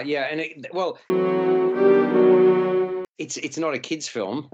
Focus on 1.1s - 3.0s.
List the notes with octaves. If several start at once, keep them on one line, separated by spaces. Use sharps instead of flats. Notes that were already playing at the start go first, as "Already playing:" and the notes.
Already playing: E3 F#3 A3 C4 F#4
D#3 F#3 G3 B3 D4 G4
F#3 F#4